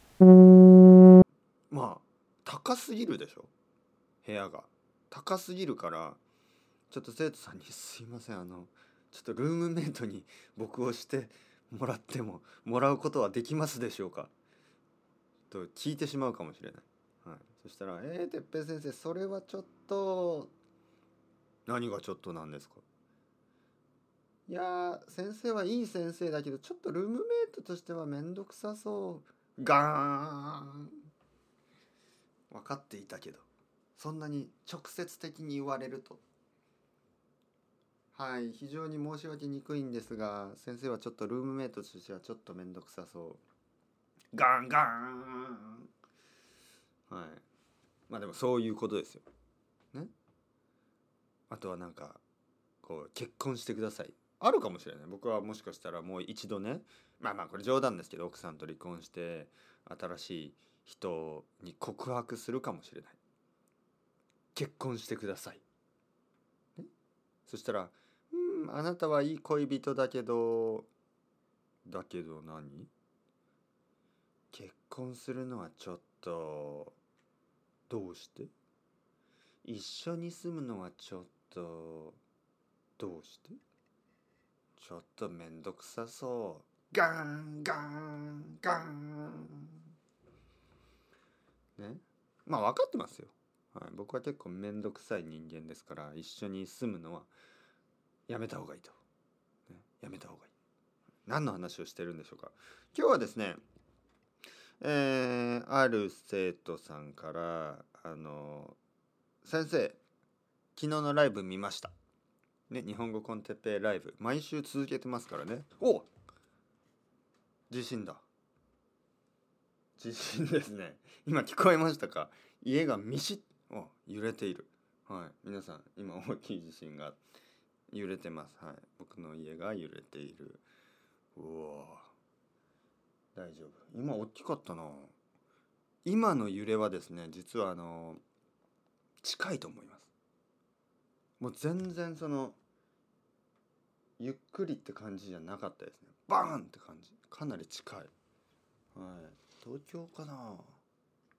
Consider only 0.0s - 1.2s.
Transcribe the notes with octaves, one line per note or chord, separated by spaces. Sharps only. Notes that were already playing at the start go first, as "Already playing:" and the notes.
F#3